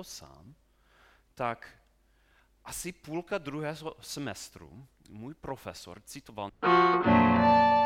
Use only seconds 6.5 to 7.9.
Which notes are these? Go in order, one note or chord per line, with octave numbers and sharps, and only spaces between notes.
F3 F#4
F2 A#2 F#3 A3 D4
D5 A5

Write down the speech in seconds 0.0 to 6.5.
sám tak asi půlka druhého semestru můj profesor citoval